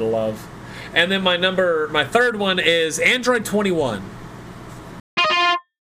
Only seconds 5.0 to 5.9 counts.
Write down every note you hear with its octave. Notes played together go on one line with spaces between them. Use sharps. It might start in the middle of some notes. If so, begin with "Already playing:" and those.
F4
D#5
F4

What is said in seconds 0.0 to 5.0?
of love. And then my number, my third one is Android 21.